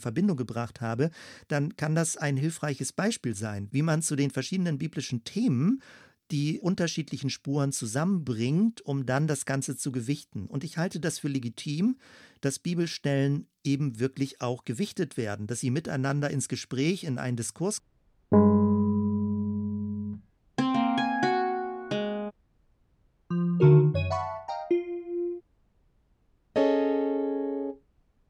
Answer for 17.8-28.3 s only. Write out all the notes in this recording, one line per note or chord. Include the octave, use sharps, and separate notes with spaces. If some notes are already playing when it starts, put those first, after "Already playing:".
G2 G#3 B5
C4
A#3
G#5
F#4
G#3
F3
D3 D#3 F#4 A#4
F#2 C#5 D#7
E5 F#5 A5 B5 C#6
D#5 F5 G5 A#5
F4
C#4 G#4 A4 C#5 D#5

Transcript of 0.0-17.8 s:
Verbindung gebracht habe, dann kann das ein hilfreiches Beispiel sein, wie man zu den verschiedenen biblischen Themen die unterschiedlichen Spuren zusammenbringt, um dann das Ganze zu gewichten. Und ich halte das für legitim, dass Bibelstellen eben wirklich auch gewichtet werden, dass sie miteinander ins Gespräch, in einen Diskurs